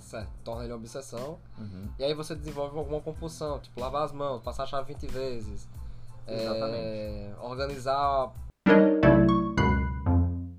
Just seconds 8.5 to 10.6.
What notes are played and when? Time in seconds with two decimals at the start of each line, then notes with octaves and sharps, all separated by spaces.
8.66 G3 D4 D#4 A#4 C#5 D#5
9.03 B1 C3 A3 E4 D5 G#6
9.29 C#6
9.57 C#2 F#2 B2 B5 F#6 C7
10.06 F2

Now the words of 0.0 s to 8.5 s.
Certo, torna ele uma obsessão. Uhum. E aí você desenvolve alguma compulsão, tipo lavar as mãos, passar a chave 20 vezes. é, organizar